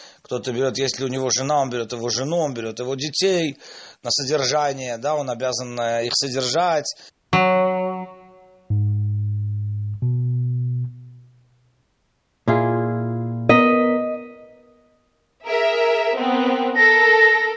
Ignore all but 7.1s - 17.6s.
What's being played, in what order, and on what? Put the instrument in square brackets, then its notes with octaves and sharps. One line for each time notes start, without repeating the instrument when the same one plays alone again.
[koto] F#3
[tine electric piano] G#2
B2
[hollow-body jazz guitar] A#2 [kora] E4 F4 G#4
[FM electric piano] B3 A#4 B6 [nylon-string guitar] D#5
[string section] G#4 A#4 E5
B3 C4 A#4
[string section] A4 A#4 [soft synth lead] A#6